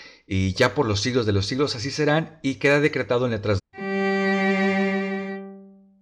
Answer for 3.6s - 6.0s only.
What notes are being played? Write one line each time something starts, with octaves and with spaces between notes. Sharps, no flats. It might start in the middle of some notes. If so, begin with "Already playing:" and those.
G3 G4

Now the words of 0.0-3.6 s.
y ya por los siglos de los siglos así serán y queda decretado en letras